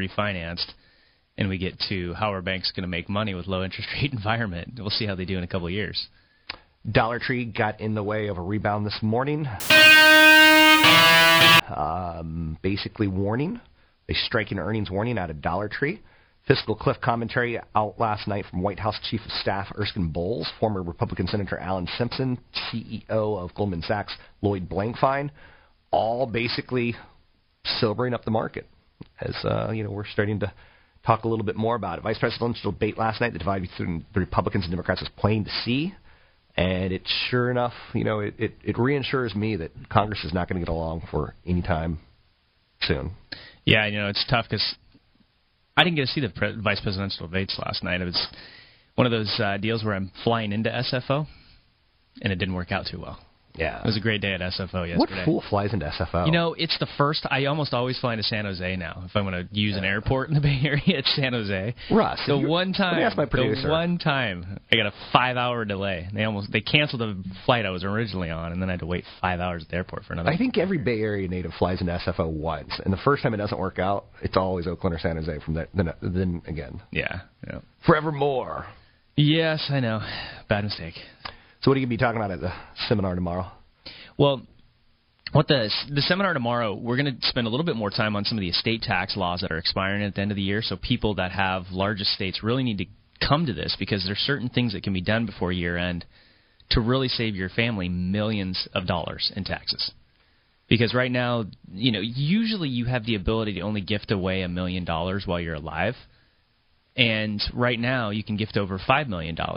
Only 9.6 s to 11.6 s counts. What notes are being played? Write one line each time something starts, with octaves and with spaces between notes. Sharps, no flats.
D#4
E3
E3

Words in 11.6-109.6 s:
um, basically warning. Strike an earnings warning out of Dollar Tree Fiscal cliff commentary out last night from White House Chief of Staff Erskine Bowles, former Republican Senator Alan Simpson, CEO of Goldman Sachs Lloyd Blankfein, all basically sobering up the market as uh, you know we're starting to talk a little bit more about it. Vice presidential debate last night, the divide between the Republicans and Democrats was plain to see. And it sure enough, you know, it, it, it reassures me that Congress is not going to get along for any time soon. Yeah, you know, it's tough because I didn't get to see the pre- vice presidential debates last night. It was one of those uh, deals where I'm flying into SFO, and it didn't work out too well. Yeah. It was a great day at SFO yesterday. What fool flies into SFO? You know, it's the first. I almost always fly into San Jose now. If I'm going to use an airport in the Bay Area, it's San Jose. Russ, the one time, ask my producer. the one time, I got a five-hour delay. They almost they canceled the flight I was originally on, and then I had to wait five hours at the airport for another. I think every Bay Area native flies into SFO once, and the first time it doesn't work out, it's always Oakland or San Jose. From that, then, then again, Yeah, yeah. forevermore. Yes, I know. Bad mistake. So, what are you going to be talking about at the seminar tomorrow? Well, what the the seminar tomorrow, we're going to spend a little bit more time on some of the estate tax laws that are expiring at the end of the year. So people that have large estates really need to come to this because there's certain things that can be done before year end to really save your family millions of dollars in taxes. Because right now, you know, usually you have the ability to only gift away a million dollars while you're alive. And right now, you can gift over $5 million,